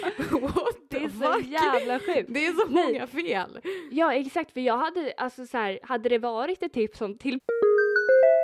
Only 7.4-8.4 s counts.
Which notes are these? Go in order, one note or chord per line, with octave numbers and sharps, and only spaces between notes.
A#4
G#4
G6
F#6
C5
E5